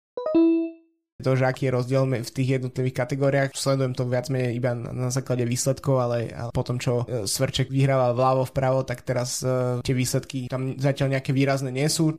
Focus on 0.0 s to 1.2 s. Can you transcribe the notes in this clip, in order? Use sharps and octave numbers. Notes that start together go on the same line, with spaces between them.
B4
D#5
E4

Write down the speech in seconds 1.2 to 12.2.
to, že aký je rozdiel v tých jednotlivých kategóriách. Sledujem to viac menej iba na, na základe výsledkov výsledkov, ale, ale potom čo e, Svrček vyhrával vľavo vpravo, tak teraz uh, tie výsledky tam zatiaľ nejaké výrazné nie sú,